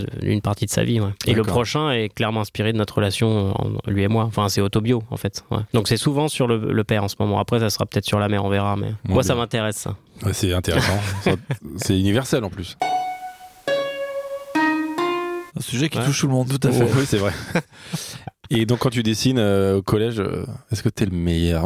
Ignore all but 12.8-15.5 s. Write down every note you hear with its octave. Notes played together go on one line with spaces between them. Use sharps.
F#5
C#5
D#4
F4